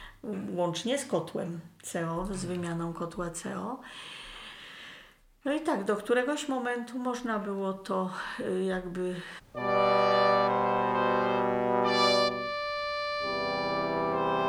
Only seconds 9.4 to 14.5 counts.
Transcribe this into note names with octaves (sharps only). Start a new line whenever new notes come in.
B2 G3 D5
C5
C5
D5
D5
E2 C3 E3 G3
C5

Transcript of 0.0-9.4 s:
łącznie z kotłem CO, z wymianą kotła CO. No i tak, do któregoś momentu można było to y, jakby